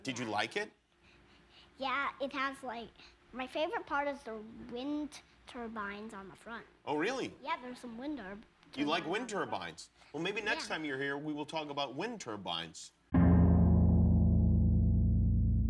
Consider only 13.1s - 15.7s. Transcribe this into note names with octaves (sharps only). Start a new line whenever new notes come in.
A1 E2 F3 C4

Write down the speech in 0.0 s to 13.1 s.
Did you like it? Yeah, it has like. My favorite part is the wind turbines on the front. Oh, really? Yeah, there's some wind turbines. You like wind turbines? Well, maybe next time you're here, we will talk about wind turbines.